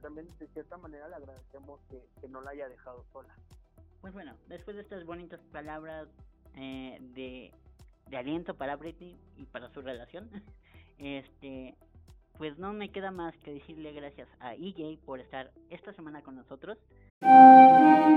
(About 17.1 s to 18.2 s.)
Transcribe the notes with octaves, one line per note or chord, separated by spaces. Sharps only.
C4 G5
D#4